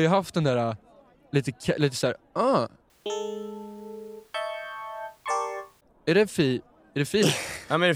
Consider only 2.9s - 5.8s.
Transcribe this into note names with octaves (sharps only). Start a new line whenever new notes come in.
G#3 A4
D#5 E5 A5 C#6 G6
G4 A#4 D5 A5 C6 C#6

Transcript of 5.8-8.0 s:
är det fi, är det Filip? ja men